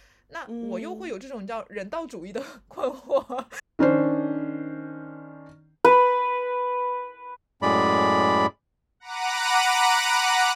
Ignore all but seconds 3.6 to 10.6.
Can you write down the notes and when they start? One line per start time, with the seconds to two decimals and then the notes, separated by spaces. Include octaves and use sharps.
3.79 D#3 C#4 D4 C5
5.85 B4
7.62 F#2 A2 G#3 D5 B5
9.00 F#5 A#5 B5 D6 F#6 D#7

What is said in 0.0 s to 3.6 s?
那我又会有这种叫人道主义的 困惑，